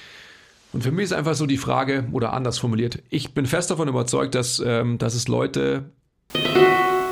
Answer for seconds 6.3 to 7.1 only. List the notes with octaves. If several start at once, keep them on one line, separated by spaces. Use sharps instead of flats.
D#5
E5
F#4